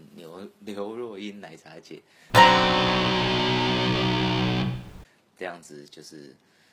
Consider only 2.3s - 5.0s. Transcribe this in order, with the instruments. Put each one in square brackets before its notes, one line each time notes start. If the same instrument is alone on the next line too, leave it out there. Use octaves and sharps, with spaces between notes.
[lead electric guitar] B1 F#3 [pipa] D3 C4 A#5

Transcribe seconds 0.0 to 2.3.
刘刘 若英奶茶姐，